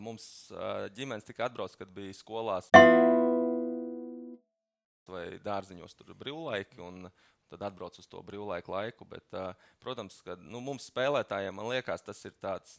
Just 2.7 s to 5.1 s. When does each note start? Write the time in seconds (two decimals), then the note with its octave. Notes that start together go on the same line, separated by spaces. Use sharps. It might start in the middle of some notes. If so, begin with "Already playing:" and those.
2.74 B3 E4 F4 E5 F#5 C6